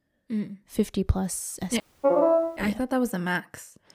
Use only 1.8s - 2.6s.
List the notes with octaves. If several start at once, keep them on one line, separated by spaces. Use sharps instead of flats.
C#4
F3
D4
E4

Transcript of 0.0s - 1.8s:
Mm. 50 plus SPF.